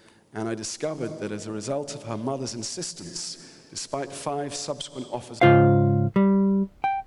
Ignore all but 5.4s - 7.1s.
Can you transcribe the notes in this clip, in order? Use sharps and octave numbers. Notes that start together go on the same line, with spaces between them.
G#2 C#3 F4 C5 F5
G3
G5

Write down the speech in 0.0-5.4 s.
And I discovered that as a result of her mother's insistence, despite five subsequent offers